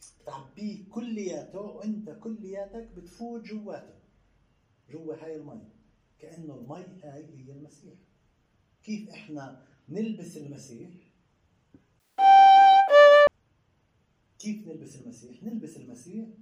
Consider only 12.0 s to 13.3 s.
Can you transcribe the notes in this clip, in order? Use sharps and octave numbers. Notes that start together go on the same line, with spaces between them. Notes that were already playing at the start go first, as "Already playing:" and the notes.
G5
D5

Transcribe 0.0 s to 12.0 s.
بتعبيه كلياته وأنت كلياتك بتفوت جواته جوا هاي المي كأنه المي هاي هي المسيح. كيف إحنا نلبس المسيح؟